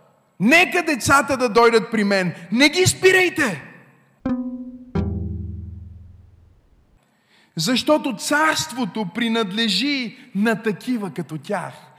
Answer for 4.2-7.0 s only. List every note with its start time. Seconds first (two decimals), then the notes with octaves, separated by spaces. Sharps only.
4.26 B3 C4
4.95 E2 G#2 E3 G3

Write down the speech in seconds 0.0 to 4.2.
нека децата да дойдат при мен, не ги спирайте!